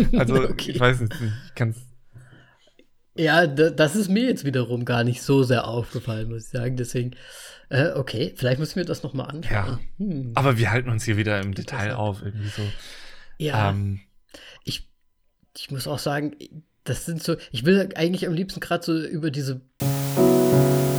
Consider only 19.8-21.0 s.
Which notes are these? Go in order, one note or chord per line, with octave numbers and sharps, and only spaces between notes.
C#3
F#3 B3 E4
C#3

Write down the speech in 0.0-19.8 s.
Also, Okay. ich weiß nicht, ich kann's Ja, da, das ist mir jetzt wiederum gar nicht so sehr aufgefallen, muss ich sagen. Deswegen, äh, okay, vielleicht müssen wir das noch mal anschauen. Ja. Hm. Aber wir halten uns hier wieder im Detail auf, irgendwie so. Ja, Ähm, ich, ich muss auch sagen, das sind so, ich will eigentlich am liebsten gerade so über diese,